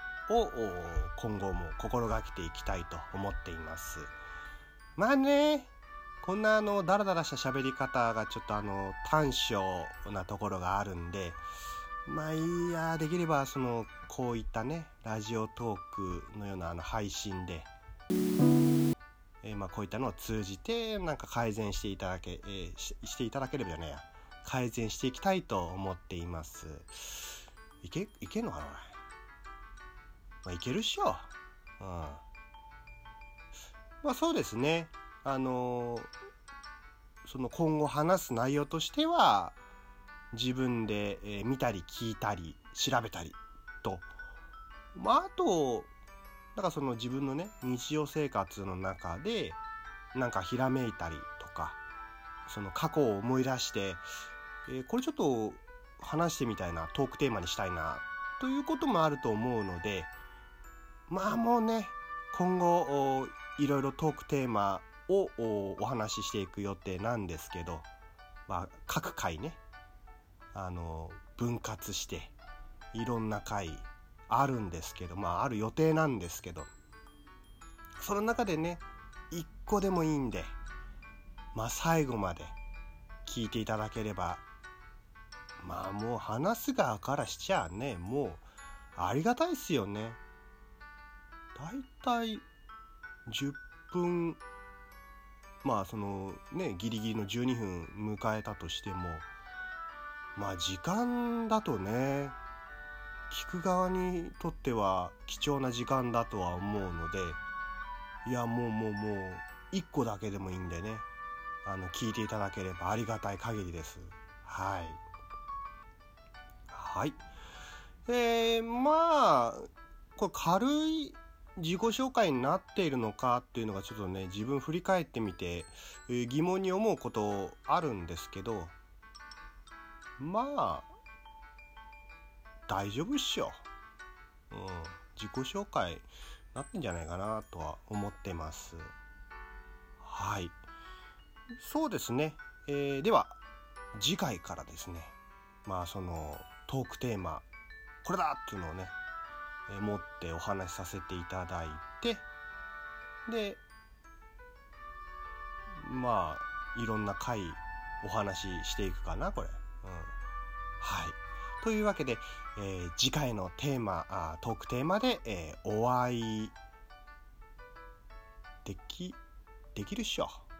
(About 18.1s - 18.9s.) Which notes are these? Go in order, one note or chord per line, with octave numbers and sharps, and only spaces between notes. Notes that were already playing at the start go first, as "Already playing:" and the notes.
Already playing: F#3 A3 D4 F#4
D3 B3 E4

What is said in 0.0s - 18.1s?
を今後も心がけていきたいと思っています。まあね、こんなあの、ダラダラした喋り方がちょっとあの、短所なところがあるんで、まあいいや、できればその、こういったね、ラジオトークのようなあの配信で、